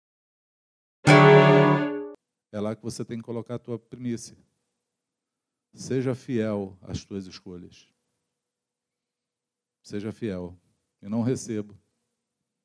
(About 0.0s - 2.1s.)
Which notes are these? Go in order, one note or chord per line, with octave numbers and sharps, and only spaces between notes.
D3 D#3 F#3 D4 E4 G#4 C#5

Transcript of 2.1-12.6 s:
é lá que você tem que colocar a tua primícia. Seja fiel às tuas escolhas. Seja fiel. E não recebo.